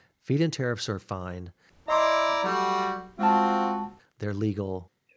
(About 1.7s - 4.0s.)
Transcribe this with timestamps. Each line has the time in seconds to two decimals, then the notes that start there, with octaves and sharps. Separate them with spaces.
1.88 E4 D5 D#5 A#5 C6 D6
2.44 F#3 G3 A3 F#4
3.19 G#3 C4 F4 F#4 A5